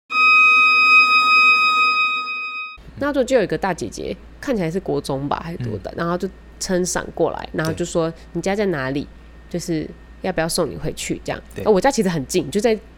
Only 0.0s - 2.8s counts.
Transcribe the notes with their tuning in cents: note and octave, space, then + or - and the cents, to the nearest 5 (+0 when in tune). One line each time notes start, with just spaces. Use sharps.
D#6 +15